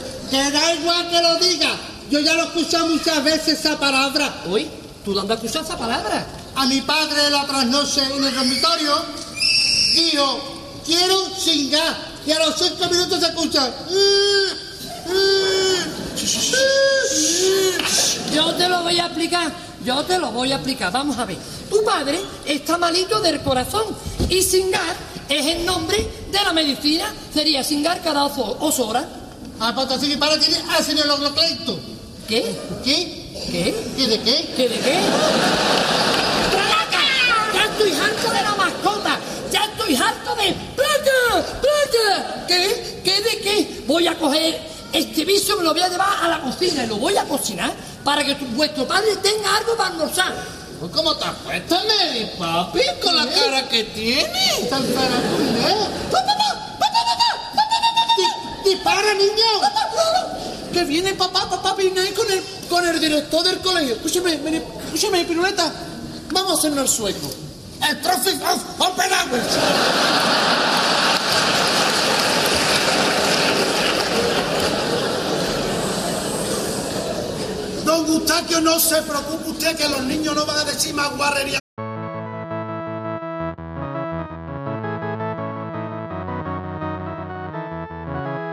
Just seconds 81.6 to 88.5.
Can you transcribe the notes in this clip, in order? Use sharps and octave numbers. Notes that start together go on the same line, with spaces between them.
A2 C#5
E3
C#5
A2
B4
E3
A2 E4
E3
A2
E3
E3
E2
E2
C#3
D#4
E3 E4
E2
D#4
E2
C#3
A2 E4
E3 G#4
A2 G#4
E3 A4
A2 C#4
E3
A2 D#4
E3
F#2 D#4
D#3 B3
F#2 C#4
D#3
F#2 D#4
D#3
E4
F#2
F#4
D#3
E3 A4
E2
E2
C#3
F#4
E3 G#4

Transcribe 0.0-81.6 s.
Que da igual que lo diga. Yo ya lo he escuchado muchas veces esa palabra. Uy, ¿tú dónde has esa palabra? A mi padre la trasnoche en el dormitorio dijo, quiero singar. Y a los cinco minutos se escucha. Yo te lo voy a explicar, yo te lo voy a explicar. Vamos a ver. Tu padre está malito del corazón y Singar es el nombre de la medicina. Sería Singar cada ocho, horas. Ah, pues entonces mi padre tiene ácido cleito. ¿Qué? ¿Qué? ¿Qué? ¿Qué de qué? ¿Qué de qué? ¡Placa! ¡Ya estoy harto de la mascota! ¡Ya estoy harto de... ¡Placa! ¡Placa! ¿Qué? ¿Qué de qué? Voy a coger este vicio, me lo voy a llevar a la cocina y lo voy a cocinar para que tu- vuestro padre tenga algo para almorzar. Pues, ¿Cómo te puesto, Mary Papi, con la cara que tiene? Tan cara tú, ¿eh? Di- ¡Dispara, niño! que viene papá, papá Pinay con el, con el director del colegio. Escúcheme, mire, piruleta, vamos a hacernos el sueco. El Trophy of Open Don Gustavo, no se preocupe usted que los niños no van a decir más guarrería